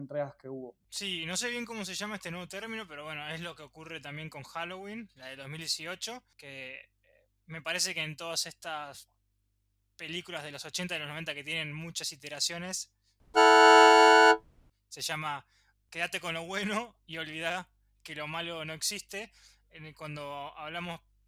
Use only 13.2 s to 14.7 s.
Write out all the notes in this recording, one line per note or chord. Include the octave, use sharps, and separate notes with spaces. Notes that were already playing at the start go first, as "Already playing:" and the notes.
E4 A4 F#5 F6 F#6